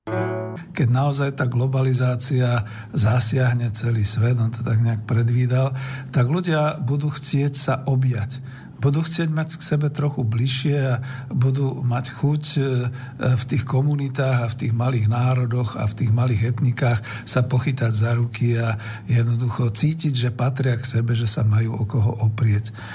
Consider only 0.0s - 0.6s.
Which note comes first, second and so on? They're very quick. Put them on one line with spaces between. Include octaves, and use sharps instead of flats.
A2 F#3 E3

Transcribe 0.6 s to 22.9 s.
keď naozaj tá globalizácia zasiahne celý svet, on to tak nejak predvídal, tak ľudia budú chcieť sa objať budú chcieť mať k sebe trochu bližšie a budú mať chuť e, v tých komunitách a v tých malých národoch a v tých malých etnikách sa pochytať za ruky a jednoducho cítiť, že patria k sebe, že sa majú o koho oprieť.